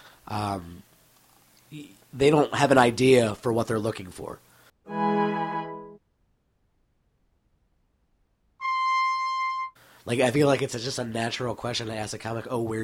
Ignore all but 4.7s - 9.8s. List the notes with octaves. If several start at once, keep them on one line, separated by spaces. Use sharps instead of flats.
E3 G#3 G#5 B5
C6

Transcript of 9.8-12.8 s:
Like, I feel like it's just a natural question to ask a comic, oh, where